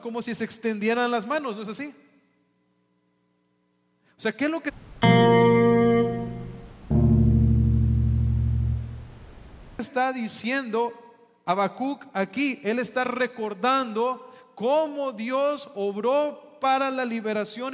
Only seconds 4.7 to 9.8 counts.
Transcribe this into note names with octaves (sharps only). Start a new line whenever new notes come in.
B2 F3 G3 A#3
D2 A#2